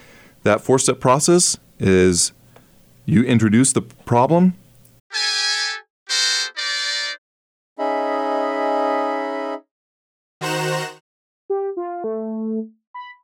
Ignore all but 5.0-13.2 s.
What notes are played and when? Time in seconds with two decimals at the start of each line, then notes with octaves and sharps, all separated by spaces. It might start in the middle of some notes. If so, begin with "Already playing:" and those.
5.13 G4 A4 G#5
6.10 B3 F#4 G4 A4 A#4 C5
6.57 D#4 A#4 C5 D5
7.79 C#4 D#4 G#4 D#5 E5 B5
10.41 D#3 F#4 C5 A#5 F#6 E7
11.50 G4
11.77 F4
12.04 A3
12.94 B5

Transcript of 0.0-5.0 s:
That four step process is you introduce the problem.